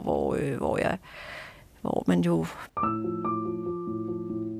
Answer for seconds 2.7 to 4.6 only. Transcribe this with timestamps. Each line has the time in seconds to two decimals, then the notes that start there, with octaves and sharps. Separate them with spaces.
2.77 D6
2.83 A2 E6
3.04 F3
3.25 A2 D6
3.45 F3
3.66 F3
3.87 A2
4.08 F3
4.30 A2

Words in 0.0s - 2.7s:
hvor, øh, hvor jeg hvor man jo,